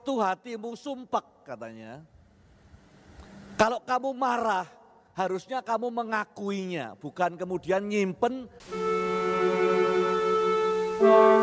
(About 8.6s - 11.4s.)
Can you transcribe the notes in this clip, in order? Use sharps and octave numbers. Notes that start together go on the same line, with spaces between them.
F#3 A4
A3 G4